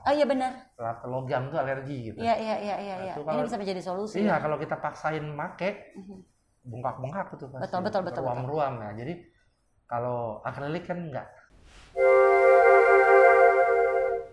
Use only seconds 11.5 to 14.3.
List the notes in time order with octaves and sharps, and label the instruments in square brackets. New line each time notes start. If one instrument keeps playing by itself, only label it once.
[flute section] G4 A#4 C5 F5